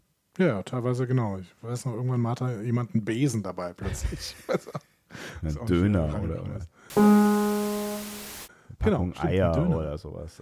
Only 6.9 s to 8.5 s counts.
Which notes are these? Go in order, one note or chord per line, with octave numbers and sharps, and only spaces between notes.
G#3